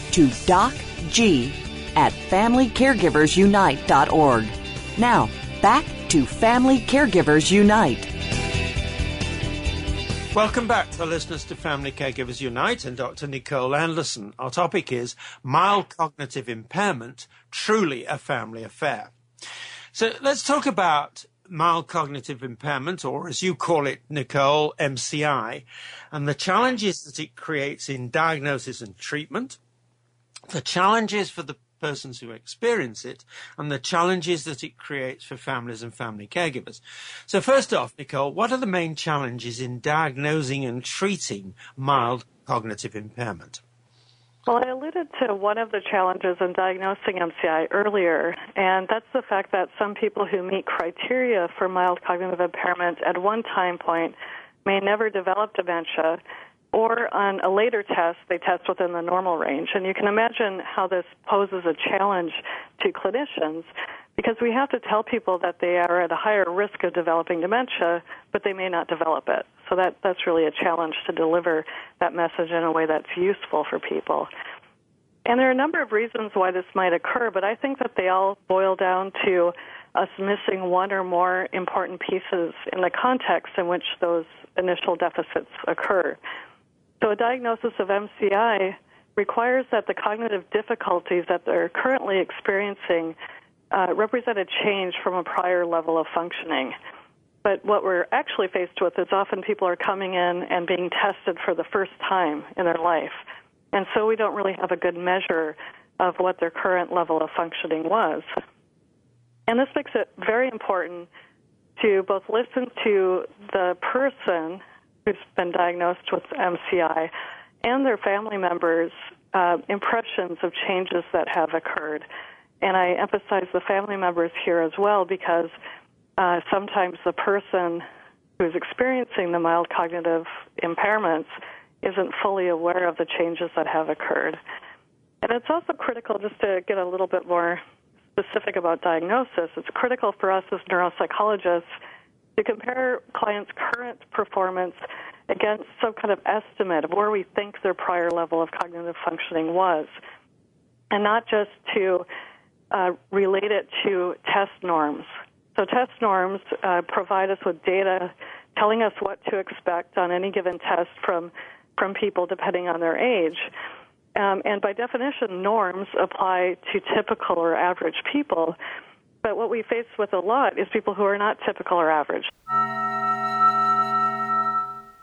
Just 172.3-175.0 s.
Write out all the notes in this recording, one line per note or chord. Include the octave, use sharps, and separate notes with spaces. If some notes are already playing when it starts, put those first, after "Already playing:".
C3 A3 F#5 A#5 E6